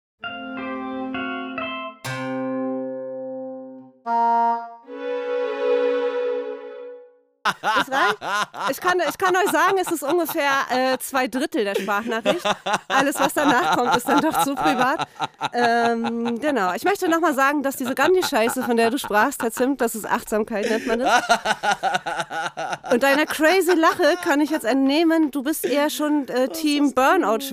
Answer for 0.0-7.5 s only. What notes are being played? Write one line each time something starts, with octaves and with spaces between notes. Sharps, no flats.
A3 C4 F5
G4 C5
F#4 F5
E5 C6
C3 C4 G5
A#3
C#4 A4 B4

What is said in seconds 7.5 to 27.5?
Das reicht. Ich kann, ich kann euch sagen, es ist ungefähr äh, zwei Drittel der Sprachnachricht. Alles, was danach kommt, ist dann doch zu privat. Ähm, genau. Ich möchte nochmal sagen, dass diese Gandhi-Scheiße, von der du sprachst, Herr Zimt, das ist Achtsamkeit, nennt man das. Und deiner crazy Lache kann ich jetzt entnehmen, du bist eher schon äh, Team Burnout